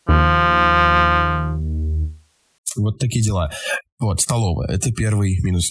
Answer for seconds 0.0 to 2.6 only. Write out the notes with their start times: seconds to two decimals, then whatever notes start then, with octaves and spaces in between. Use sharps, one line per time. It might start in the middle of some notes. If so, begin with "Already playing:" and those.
0.09 D#2 F3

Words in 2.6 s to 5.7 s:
Вот такие дела. Вот, столовая. Это первый минус.